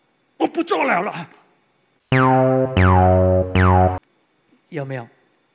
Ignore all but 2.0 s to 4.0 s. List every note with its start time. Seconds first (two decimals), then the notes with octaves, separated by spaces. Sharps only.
2.12 C3
2.77 F#2
3.55 F#2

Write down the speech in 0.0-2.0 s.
我不做了了，